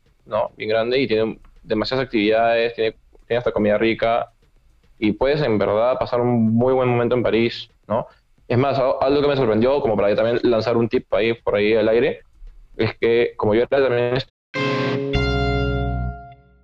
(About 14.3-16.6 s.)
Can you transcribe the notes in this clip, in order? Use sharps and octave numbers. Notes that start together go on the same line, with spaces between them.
B1 C#3 C5
B1 F5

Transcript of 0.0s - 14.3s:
¿no? Bien grande y tiene demasiadas actividades, tiene, tiene hasta comida rica y puedes en verdad pasar un muy buen momento en París, ¿no? Es más, algo que me sorprendió, como para también lanzar un tip ahí por ahí al aire, es que como yo era también